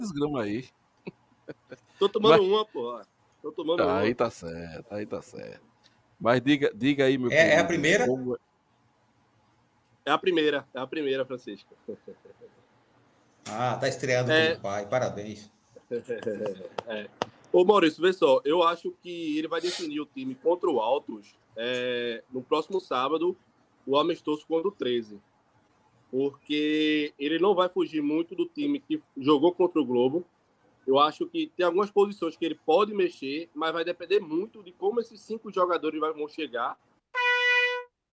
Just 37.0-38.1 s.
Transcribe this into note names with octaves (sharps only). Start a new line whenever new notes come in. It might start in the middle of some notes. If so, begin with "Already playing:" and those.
B4